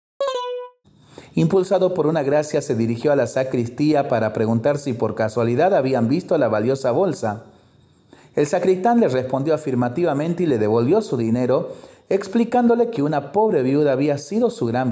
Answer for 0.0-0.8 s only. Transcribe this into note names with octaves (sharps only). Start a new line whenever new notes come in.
C#5
C5
B4